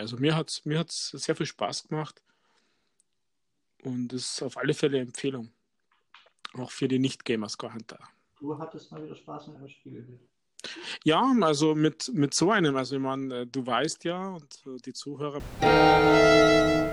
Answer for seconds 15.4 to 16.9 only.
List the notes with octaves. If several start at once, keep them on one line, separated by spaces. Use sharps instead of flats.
E2 D#3 D#4 A4 F5 G5
E5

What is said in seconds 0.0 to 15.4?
Also mir hat es mir hat's sehr viel Spaß gemacht und ist auf alle Fälle Empfehlung. Auch für die Nicht-Gamerscore Hunter. Du hattest mal wieder Spaß mit einem Spiel. Ja, also mit, mit so einem, also ich meine, du weißt ja und die Zuhörer